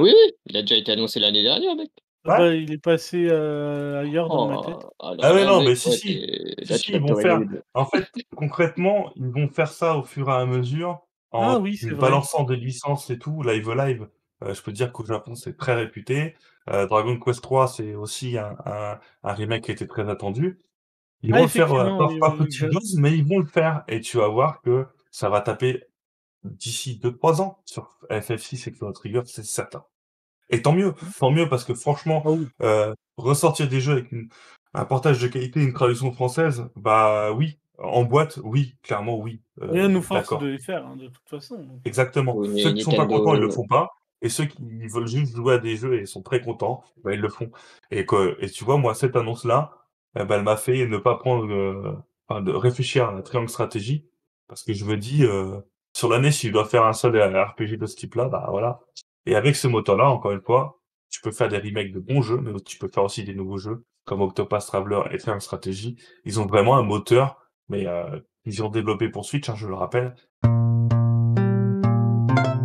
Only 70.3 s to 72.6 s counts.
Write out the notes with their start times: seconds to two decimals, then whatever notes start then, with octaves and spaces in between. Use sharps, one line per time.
70.44 A#2
70.91 A#2
71.37 G3
71.83 A#2
72.29 C3
72.37 F5
72.44 E5